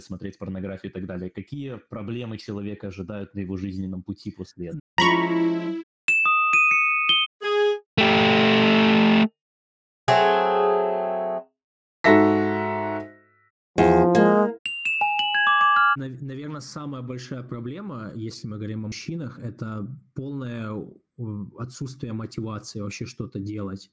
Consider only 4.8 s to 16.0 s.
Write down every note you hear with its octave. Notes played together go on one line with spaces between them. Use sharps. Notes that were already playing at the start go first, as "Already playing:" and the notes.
F3 G#3 C#4 E4 A#5 B5 C#6
E7
D#6
D#7
C#7
G7
G#4
A3 G4
F#3 A3 C4 G#4
G#2 F#4 A4 E5 A#6 B6
E2 F3
G#3 A#3
F7
E7
G#5
F#7
G#6
D6
D6
F6